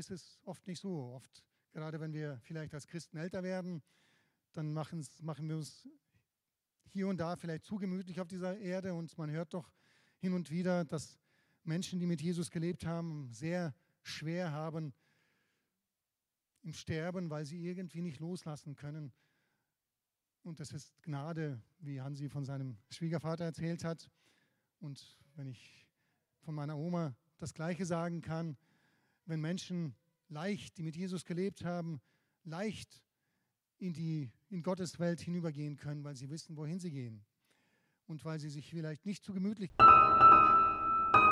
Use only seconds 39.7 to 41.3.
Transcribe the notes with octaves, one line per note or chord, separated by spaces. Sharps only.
E6
D#6
E6
D#6
D#6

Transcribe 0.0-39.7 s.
ist es oft nicht so. Oft, gerade wenn wir vielleicht als Christen älter werden, dann machen wir uns hier und da vielleicht zu gemütlich auf dieser Erde und man hört doch hin und wieder, dass Menschen, die mit Jesus gelebt haben, sehr schwer haben im Sterben, weil sie irgendwie nicht loslassen können. Und das ist Gnade, wie Hansi von seinem Schwiegervater erzählt hat. Und wenn ich von meiner Oma das Gleiche sagen kann, wenn Menschen leicht, die mit Jesus gelebt haben, leicht in die in Gottes Welt hinübergehen können, weil sie wissen, wohin sie gehen. Und weil sie sich vielleicht nicht zu gemütlich